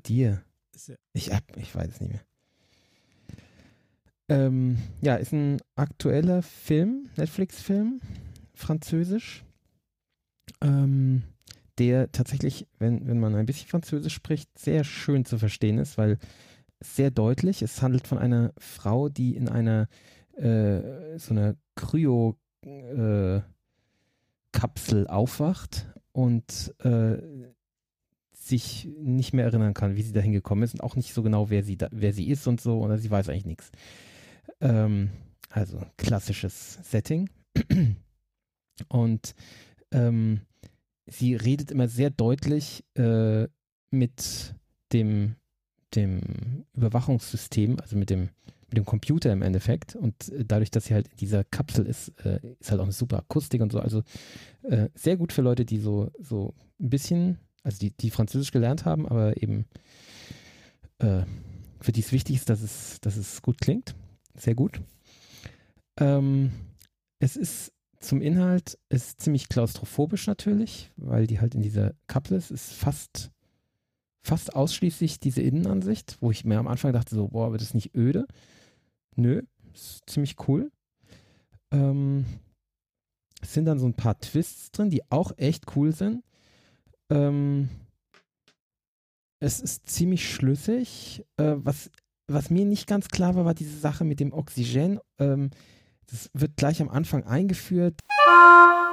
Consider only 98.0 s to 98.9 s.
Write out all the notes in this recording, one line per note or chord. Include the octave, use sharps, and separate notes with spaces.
G#5
D5
F4